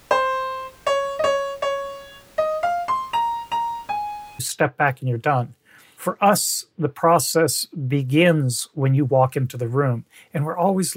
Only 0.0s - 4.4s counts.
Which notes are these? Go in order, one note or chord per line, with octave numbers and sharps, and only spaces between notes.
C5
C#5
D#5
C#5
C#5
D#5
F5
C6
A#5
A#5
G#5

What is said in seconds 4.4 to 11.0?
step back and you're done. For us, the process begins when you walk into the room, and we're always